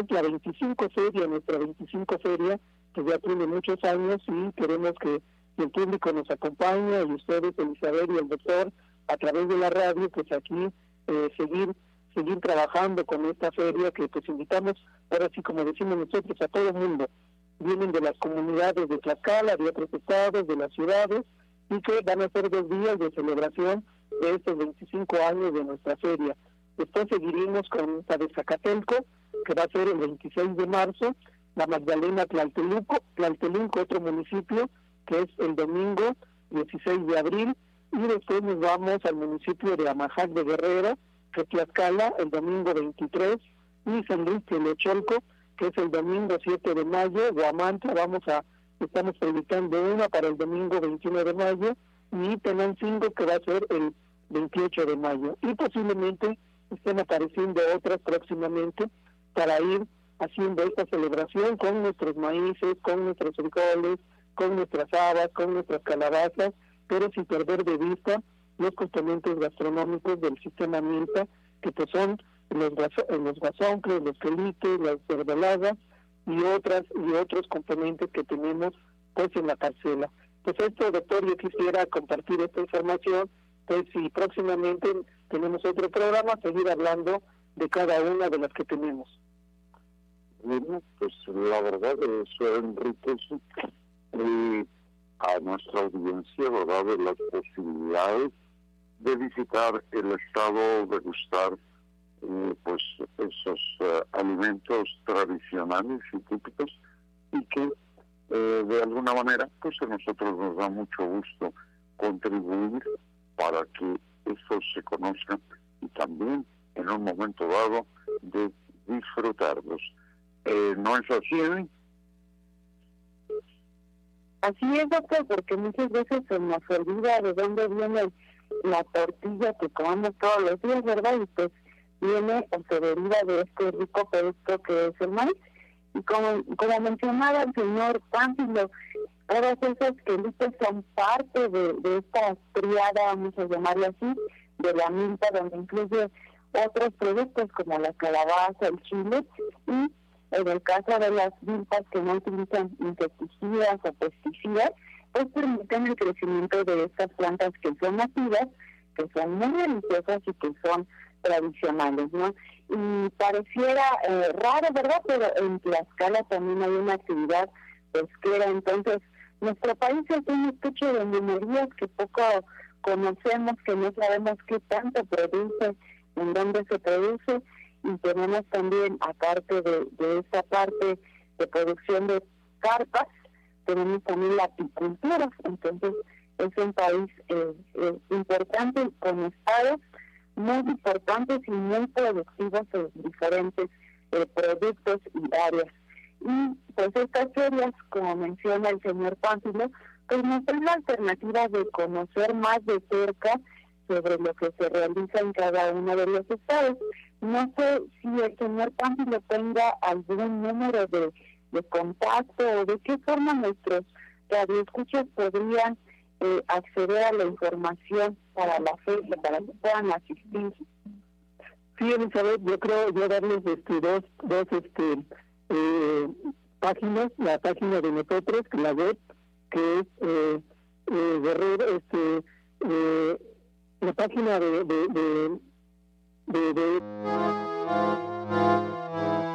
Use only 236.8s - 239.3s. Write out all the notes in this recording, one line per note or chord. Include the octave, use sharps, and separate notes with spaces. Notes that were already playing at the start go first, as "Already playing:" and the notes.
Already playing: G#2
E3 G#4
F4
G#4
E3
G#2 F4
G#2
E3 F4
E3
G#2 E4